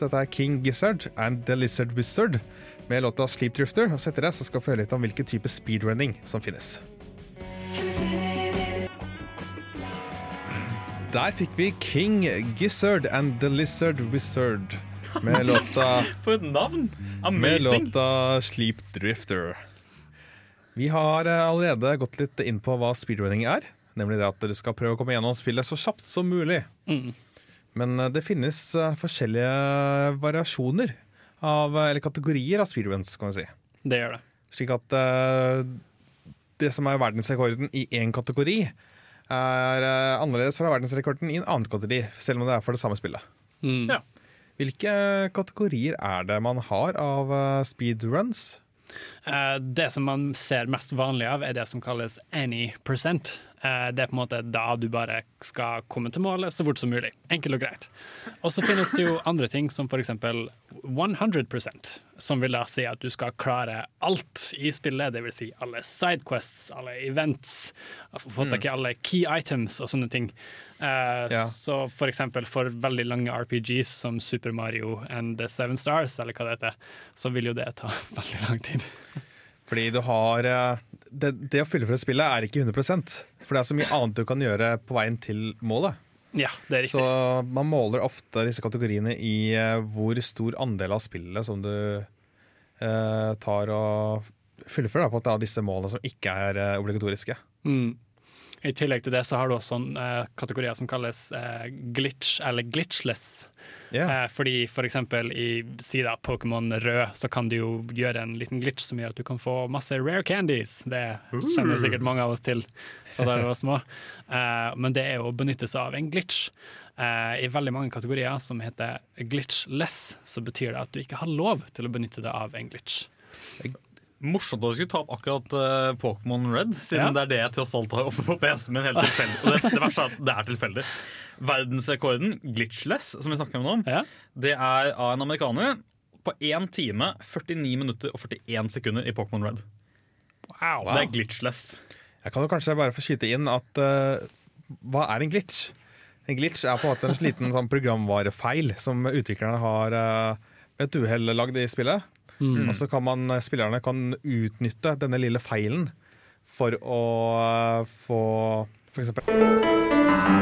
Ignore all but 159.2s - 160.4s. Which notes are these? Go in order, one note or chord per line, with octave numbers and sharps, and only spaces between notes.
A3
A4
E4
D4
F#2
G2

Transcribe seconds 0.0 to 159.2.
Dette er King Gizzard and The Lizard Wizard med låta Sleep Drifter. Og etter det så skal vi få høre litt om hvilken type speedrunning som finnes. Der fikk vi King Gizzard and The Lizard Wizard med låta For et navn! med låta Sleep Drifter. Vi har eh, allerede gått litt inn på hva speedrunning er. Nemlig det at dere skal prøve å komme gjennom spillet så kjapt som mulig. Men eh, det finnes eh, forskjellige variasjoner av, eller kategorier av speedruns, kan vi si. Det gjør det. Slik at det som er verdensrekorden i én kategori, er annerledes fra verdensrekorden i en annen kategori, selv om det er for det samme spillet. Mm. Ja. Hvilke kategorier er det man har av speedruns? Eh, det som man ser mest vanlig av, er det som kalles any percent. Eh, det er på en måte da du bare skal komme til målet så fort som mulig. Enkelt og greit. Og så finnes det jo andre ting, som f.eks. 100% som vil da si at du skal klare alt i spillet. Det vil si alle sidequests, alle events, få tak i alle key items og sånne ting. Eh, Ja. Så for eksempel for veldig lange RPGs som Super Mario and the Seven Stars, eller hva det heter, så vil jo det ta veldig lang tid. Fordi du har eh, det, det å fullføre spillet er ikke 100 For det er så mye annet du kan gjøre på veien til målet. Ja, det er riktig. Så man måler ofte disse kategoriene i eh, hvor stor andel av spillet som du eh, tar og fullfører da, på at det er disse målene som ikke er obligatoriske. Mm. I tillegg til det så har du også eh, kategorier som kalles eh, glitch eller glitchless. Yeah. Eh, fordi for eksempel i sida Pokémon rød så kan du jo gjøre en liten glitch som gjør at du kan få masse rare candies. Det kjenner jo sikkert mange av oss til fra da vi var små. Eh, men det er jo å benytte seg av en glitch. Eh, I veldig mange kategorier som heter glitchless, så betyr det at du ikke har lov til å benytte deg av en glitch. Morsomt at du skulle ta opp akkurat uh, Pokémon Red, siden Ja. det er det jeg tross alt har oppe på PC-en min. helt tilfeldig. Og det, det verste er at det er tilfeldig. Verdensrekorden, glitchless, som vi snakker om nå, Ja. det er av en amerikaner på 1 time, 49 minutter og 41 sekunder i Pokémon Red. Wow. Det er glitchless. Jeg kan jo kanskje bare få skyte inn at uh, hva er en glitch? En glitch er på en måte en liten sånn programvarefeil som utviklerne har uh, med et uhell lagd i spillet. Og så kan man, spillerne kan utnytte denne lille feilen for å eh, få f.eks.